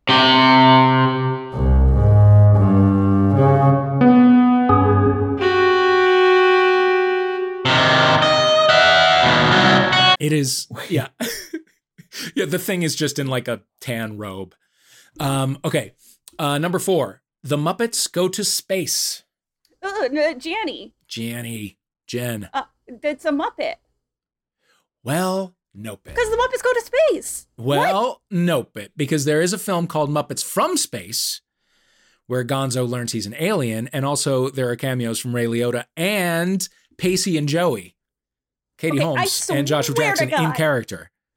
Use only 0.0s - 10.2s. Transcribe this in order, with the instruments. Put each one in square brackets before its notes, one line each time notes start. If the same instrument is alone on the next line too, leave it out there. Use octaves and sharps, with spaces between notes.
[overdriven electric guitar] C3 G4
[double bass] C2
G#2
G2
C#3
[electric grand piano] B3
[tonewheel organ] G2 C#4 G#4
[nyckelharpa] F#4 G4
[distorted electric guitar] C3 D#3
D#5
E5 F#5
D#2 B2
C2 F#3
F#4